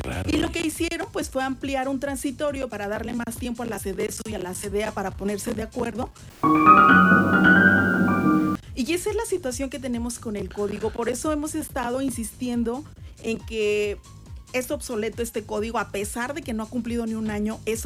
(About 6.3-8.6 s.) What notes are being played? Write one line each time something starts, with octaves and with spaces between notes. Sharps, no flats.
D#3 C#6
D6
G3 D#6
F6
F#2 F#6
G1
D#3 F6
F#6
G3 G6
F#6
F#2 F6
F6
G1
D6
D#3